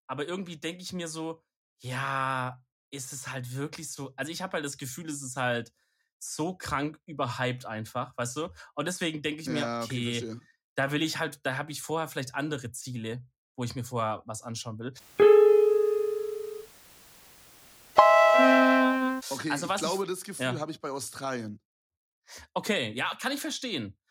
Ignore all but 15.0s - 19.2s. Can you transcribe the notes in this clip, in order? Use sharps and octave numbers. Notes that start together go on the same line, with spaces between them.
G#4 A4
D#5 E5 G#5 C6
C4